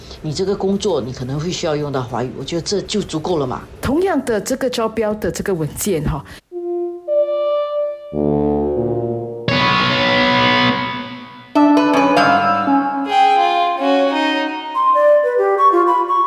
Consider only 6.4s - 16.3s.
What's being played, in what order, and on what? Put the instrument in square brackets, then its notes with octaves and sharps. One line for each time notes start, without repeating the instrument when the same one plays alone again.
[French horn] F4
D5
D2
A#2
[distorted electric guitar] B3 C#5
[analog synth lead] D4 [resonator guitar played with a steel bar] E5
[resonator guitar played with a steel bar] B4
[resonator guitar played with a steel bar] F#2 B4 [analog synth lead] C#4
[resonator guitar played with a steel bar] G#2 G3 F5 [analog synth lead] E6
[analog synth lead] C#4
[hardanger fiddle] G#4 G5
F4
C#4 F#4
D#4
[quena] C6
D5
B4
G4
C#6
F4
B5
C#6